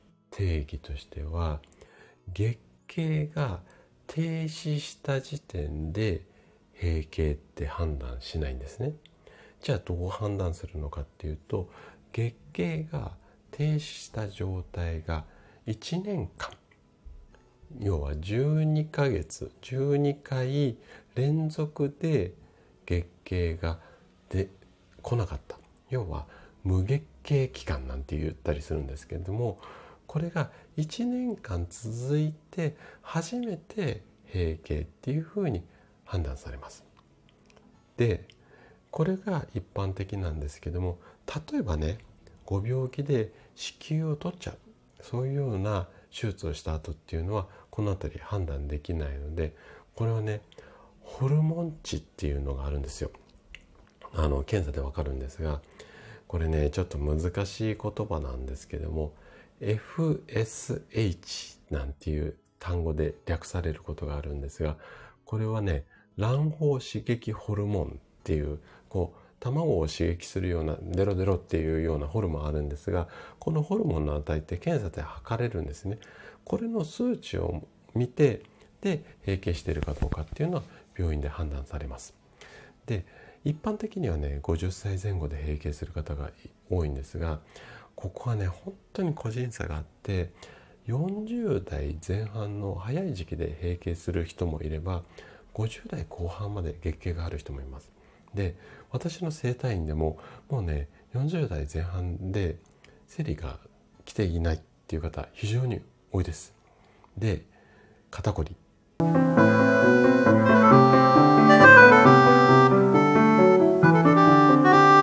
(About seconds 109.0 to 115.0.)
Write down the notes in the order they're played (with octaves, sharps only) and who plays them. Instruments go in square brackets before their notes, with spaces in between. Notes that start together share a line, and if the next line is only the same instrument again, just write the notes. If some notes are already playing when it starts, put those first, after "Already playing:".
Already playing: [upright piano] E3 D4
C4
[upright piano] A2 [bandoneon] B4
[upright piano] C4
B2
C4
A2
[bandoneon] C5
[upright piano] A3 [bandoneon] B4
[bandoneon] A4
[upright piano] C3 [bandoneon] G4
[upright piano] C4
D3
A3
[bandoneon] D5
[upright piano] A2 [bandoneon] C5
[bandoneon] B4
[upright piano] B3
[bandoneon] A4
[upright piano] C3 [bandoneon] G4
[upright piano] B3
C3
G3
[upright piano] D3 [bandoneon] A4
[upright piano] A3
F#3
E4
[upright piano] E3 [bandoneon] B4
[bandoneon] A4
[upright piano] D4 [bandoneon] A4
[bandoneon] G4
[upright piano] D3
C4
[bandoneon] F#4
[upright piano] D3 [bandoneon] G4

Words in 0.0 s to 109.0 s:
定義としては月経が停止した時点で閉経って判断しないんですね。じゃあどう判断するのかっていうと月経が停止した状態が 1年間 要は12ヶ月12回 連続で月経がで来なかった要は無月経期間なんて言ったりするんですけれども これが1年間続いて初めて閉経っていうふうに 判断されます。でこれが一般的なんですけども例えばねご病気で子宮を取っちゃうそういうような手術をした後っていうのはこの辺り判断できないのでこれはねホルモン値っていうのがあるんですよあの検査でわかるんですがこれねちょっと難しい言葉なんですけども FSH なんていう単語で略されることがあるんですが これはね卵胞刺激ホルモンっていうこう卵を刺激するようなデロデロっていうようなホルモンあるんですがこのホルモンの値って検査で測れるんですね。これの数値を見てで閉経しているかどうかっていうのは病院で判断されます。で 一般的にはね50歳前後で閉経する方が 多いんですがここはね本当に個人差があって 40代前半の早い時期で閉経する人もいれば 50代後半まで月経がある人もいます。で私の整体院でも もうね40代前半で 生理が来ていないっていう方非常に多いです。で肩こり